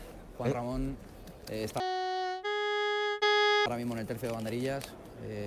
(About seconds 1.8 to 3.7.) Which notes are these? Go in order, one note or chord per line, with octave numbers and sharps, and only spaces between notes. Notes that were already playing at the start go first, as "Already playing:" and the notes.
Already playing: F#4
G#4
G#4